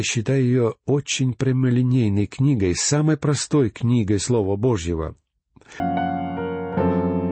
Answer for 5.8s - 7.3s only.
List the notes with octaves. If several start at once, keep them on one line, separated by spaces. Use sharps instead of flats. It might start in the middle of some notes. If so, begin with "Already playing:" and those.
Already playing: F#2 F3 A#3 C#4 F5 F#5
F#5
A#4
A#4
F#2 F3 C4 A4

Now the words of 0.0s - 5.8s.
считаю ее очень прямолинейной книгой, самой простой книгой Слова Божьего.